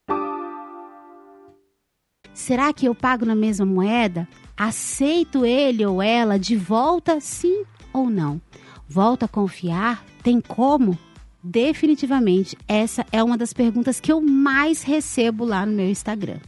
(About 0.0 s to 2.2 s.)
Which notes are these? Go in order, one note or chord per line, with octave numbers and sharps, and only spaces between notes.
D4 F4 G4 A5 D6 D#6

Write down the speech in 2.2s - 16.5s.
Será que eu pago na mesma moeda? Aceito ele ou ela de volta, sim ou não? Volto a confiar? Tem como? Definitivamente, essa é uma das perguntas que eu mais recebo lá no meu Instagram.